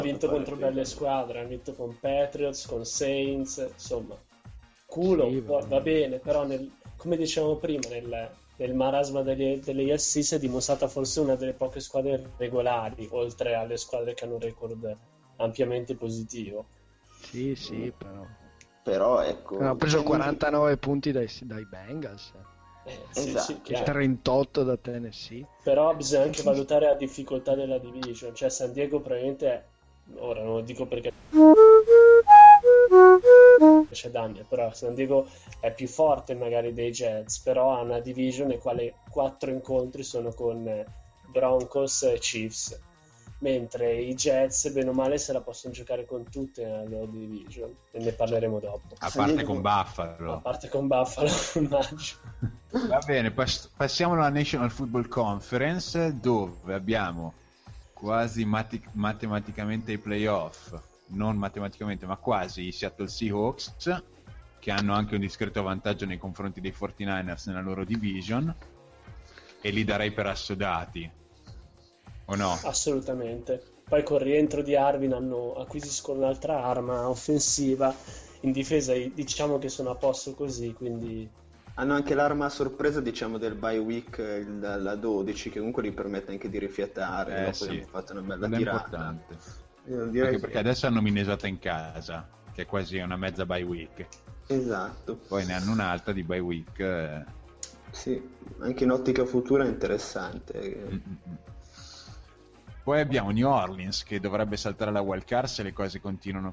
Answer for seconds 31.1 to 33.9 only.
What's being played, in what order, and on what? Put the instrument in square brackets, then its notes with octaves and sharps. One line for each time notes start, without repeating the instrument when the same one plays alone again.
[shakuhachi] D#4
A4
A#4
G#5
B4
F#4
B4
D#4